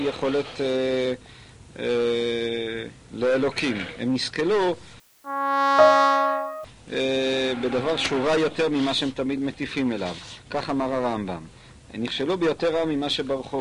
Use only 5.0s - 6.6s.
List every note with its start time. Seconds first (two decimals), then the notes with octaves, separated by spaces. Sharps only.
5.27 C#4
5.79 D#5